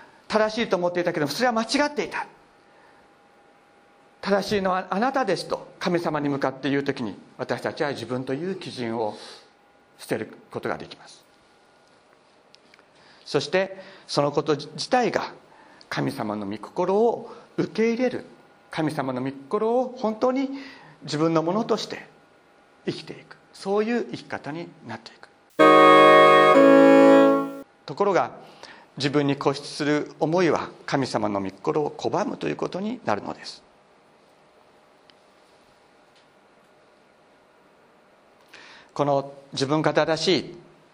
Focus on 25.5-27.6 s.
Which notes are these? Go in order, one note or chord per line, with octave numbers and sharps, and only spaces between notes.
D#3 G#3 D#4 F#4 C#5
E3 A3 C#4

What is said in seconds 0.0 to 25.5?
正しいと思っていたけどそれは間違っていた。正しいのはあなたですと神様に向かって言う時に私たちは自分という基準を捨てることができます。そしてそのこと自体が神様の御心を受け入れる神様の御心を本当に自分のものとして生きていく。そういう生き方になっていく。